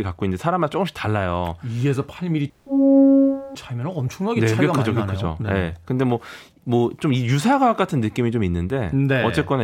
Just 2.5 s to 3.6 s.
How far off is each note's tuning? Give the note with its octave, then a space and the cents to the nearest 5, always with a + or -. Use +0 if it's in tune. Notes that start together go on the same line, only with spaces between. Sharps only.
C#4 -25